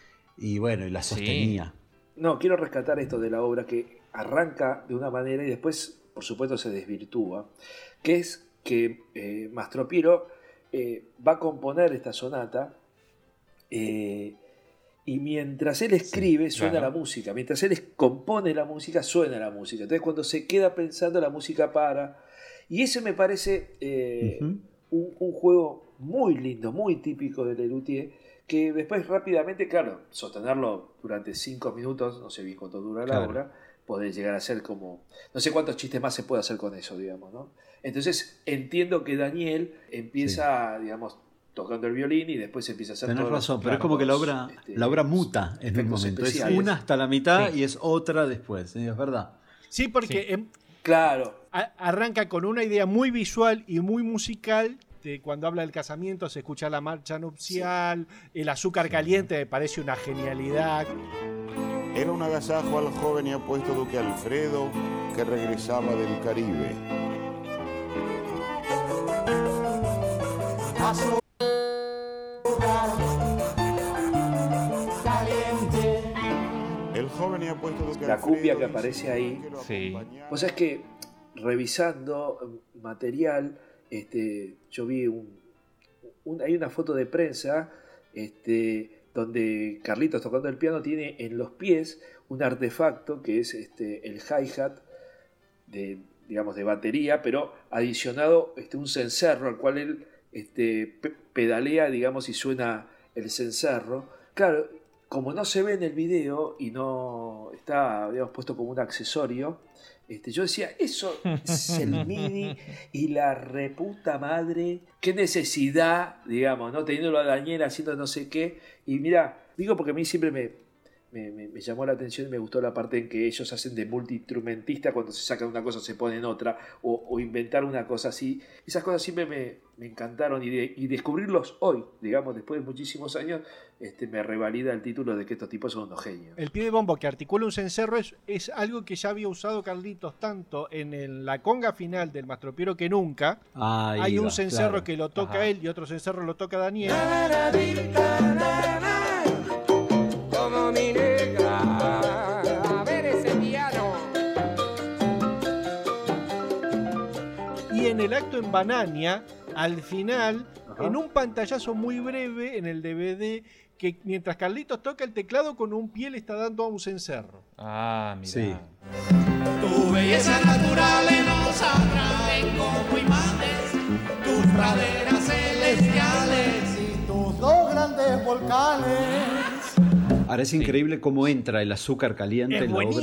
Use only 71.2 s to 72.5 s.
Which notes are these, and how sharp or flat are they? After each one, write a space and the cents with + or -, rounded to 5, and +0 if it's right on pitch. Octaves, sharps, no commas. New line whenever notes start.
B3 -35